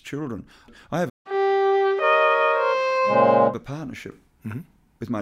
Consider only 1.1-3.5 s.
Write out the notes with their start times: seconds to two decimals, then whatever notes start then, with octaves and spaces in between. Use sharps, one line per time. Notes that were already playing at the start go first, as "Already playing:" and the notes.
1.29 G4
2.01 A#4 C#5 D#5
2.58 C5
3.06 A#2 C#3 G#3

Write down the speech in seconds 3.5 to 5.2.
a partnership mm-hmm. with my